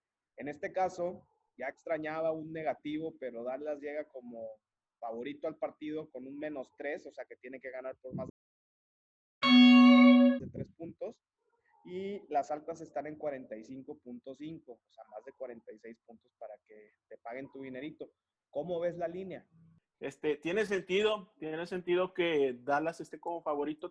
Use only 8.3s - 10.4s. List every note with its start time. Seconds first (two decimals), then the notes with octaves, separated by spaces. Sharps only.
9.43 B3 C#5